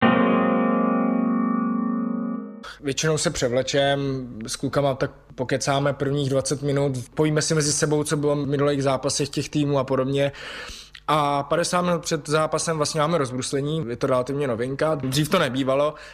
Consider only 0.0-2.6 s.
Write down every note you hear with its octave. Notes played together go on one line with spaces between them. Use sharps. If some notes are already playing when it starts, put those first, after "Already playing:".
F#3 G#3 A#3 C4